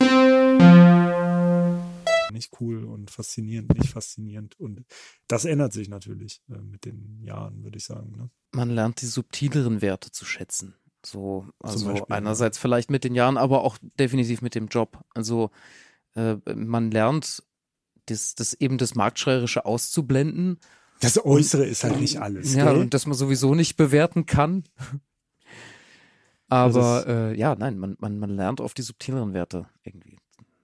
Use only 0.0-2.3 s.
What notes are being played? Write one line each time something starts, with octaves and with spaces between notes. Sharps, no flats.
C4
F3
E5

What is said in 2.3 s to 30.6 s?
nicht cool und faszinierend, nicht faszinierend. Und das ändert sich natürlich äh, mit den Jahren, würde ich sagen. Ne? Man lernt die subtileren Werte zu schätzen. So, also Beispiel, einerseits ja. vielleicht mit den Jahren, aber auch definitiv mit dem Job. Also äh, man lernt das, das eben das Marktschreierische auszublenden. Das Äußere ist halt nicht alles. Ja, gell? und das man sowieso nicht bewerten kann. Aber äh, ja, nein, man, man, man lernt auf die subtileren Werte irgendwie